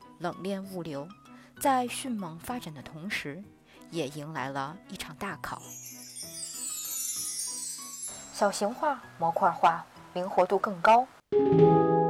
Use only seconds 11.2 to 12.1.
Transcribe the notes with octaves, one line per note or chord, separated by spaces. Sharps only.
G#4
C#4
G4
E3
G#4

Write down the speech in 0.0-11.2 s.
冷链物流。在迅猛发展的同时，也迎来了一场大考。小型化、模块化、灵活度更高、